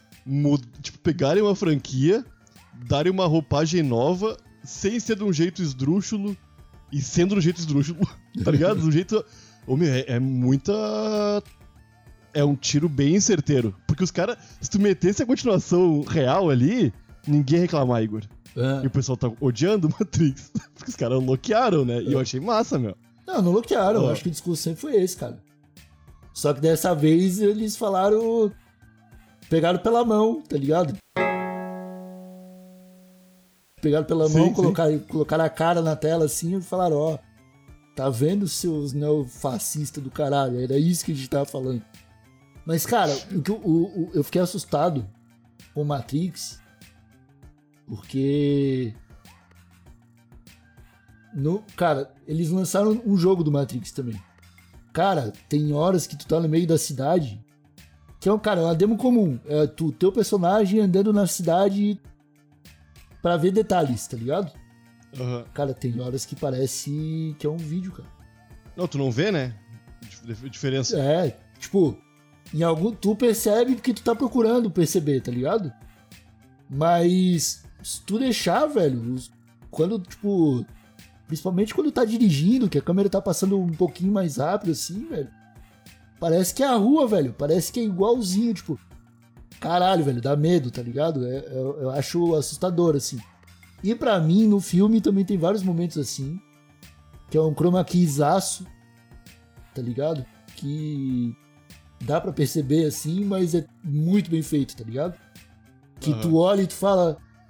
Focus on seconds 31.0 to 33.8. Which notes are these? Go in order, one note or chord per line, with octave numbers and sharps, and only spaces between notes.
F#3 G#4 E5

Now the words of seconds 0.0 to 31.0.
mu- Tipo, pegarem uma franquia, darem uma roupagem nova, sem ser de um jeito esdrúxulo e sendo de um jeito esdrúxulo. Tá ligado? Do jeito. Ô, meu, é, é muita. É um tiro bem certeiro. Porque os caras, se tu metesse a continuação real ali, ninguém ia reclamar, Igor. Ah. E o pessoal tá odiando Matrix. Porque os caras bloquearam, né? E eu achei massa, meu. Não, não bloquearam. Eu acho que o discurso sempre foi esse, cara. Só que dessa vez eles falaram. Pegaram pela mão, tá ligado?